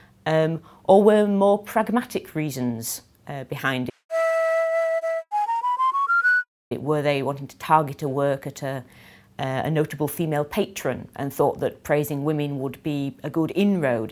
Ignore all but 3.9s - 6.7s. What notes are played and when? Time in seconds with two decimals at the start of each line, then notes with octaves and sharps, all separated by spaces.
4.11 E5
5.02 E5
5.32 G#5
5.47 A#5
5.63 B5
5.78 C6
5.93 C#6
6.08 F6
6.23 F#6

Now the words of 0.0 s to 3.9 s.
Um, or were more pragmatic reasons uh, behind